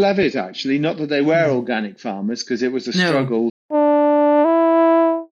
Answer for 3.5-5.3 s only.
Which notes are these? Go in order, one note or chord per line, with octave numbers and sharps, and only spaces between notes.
D4
E4